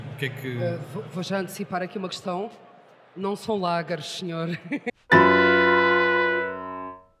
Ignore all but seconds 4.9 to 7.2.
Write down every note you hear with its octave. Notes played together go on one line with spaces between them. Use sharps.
F#2 F4 B4 B5 A6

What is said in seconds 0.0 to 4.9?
O que é que... Uh, vou já antecipar aqui uma questão. Não são lagers, senhor.